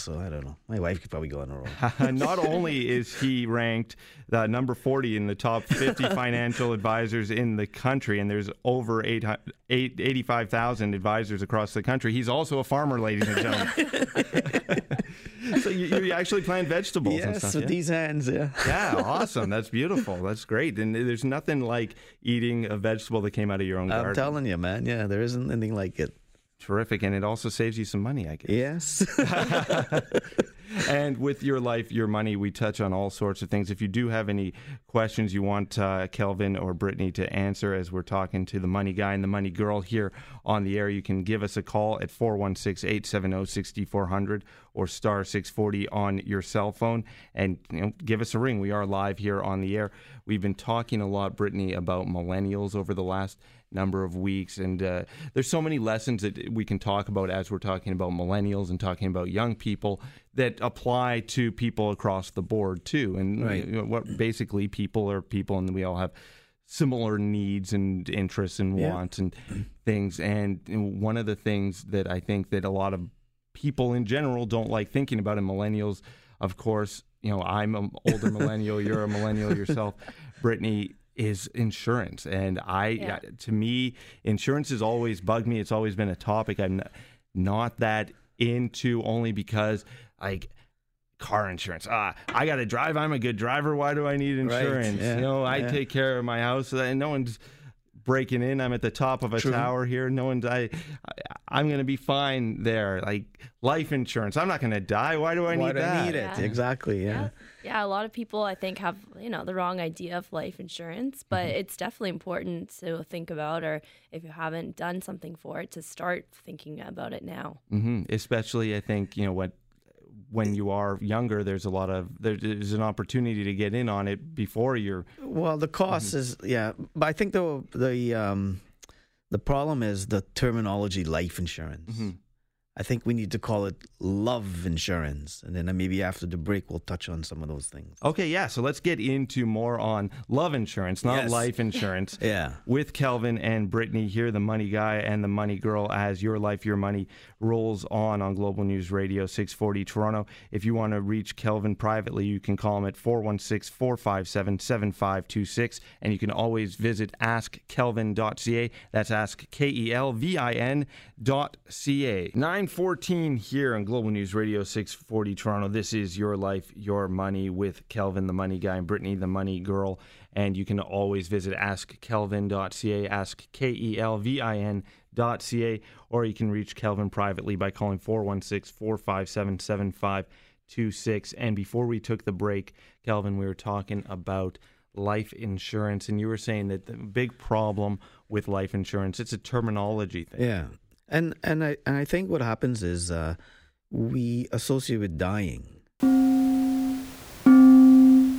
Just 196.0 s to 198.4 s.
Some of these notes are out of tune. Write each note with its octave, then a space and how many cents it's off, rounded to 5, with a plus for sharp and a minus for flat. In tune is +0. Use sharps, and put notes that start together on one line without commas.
C4 +15
C4 +0